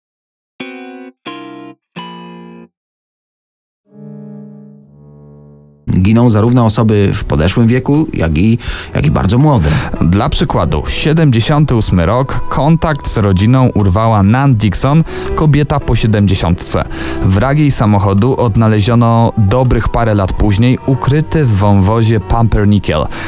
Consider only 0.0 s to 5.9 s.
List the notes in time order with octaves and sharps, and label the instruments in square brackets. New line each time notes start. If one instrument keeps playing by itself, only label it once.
[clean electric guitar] B3 C4 F#4
C2 D4 E4 F4 A#4 C6
F2 F3 A#3 G#4 B5
[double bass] D3 G#3
D2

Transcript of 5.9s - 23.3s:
Giną zarówno osoby w podeszłym wieku, jak i, jak i bardzo młode. Dla przykładu, 78 rok, kontakt z rodziną urwała Nan Dixon, kobieta po 70. Wragi jej samochodu odnaleziono dobrych parę lat później, ukryty w wąwozie Pumpernickel.